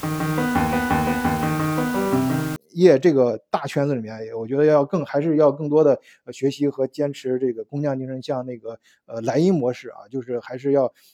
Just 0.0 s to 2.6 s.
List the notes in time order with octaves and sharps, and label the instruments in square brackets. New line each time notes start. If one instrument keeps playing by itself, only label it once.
[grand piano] D#3
D#3
B3
D#2
B3
D#2
B3
D#2
D#3
D#3
B3
G3
C3
D#3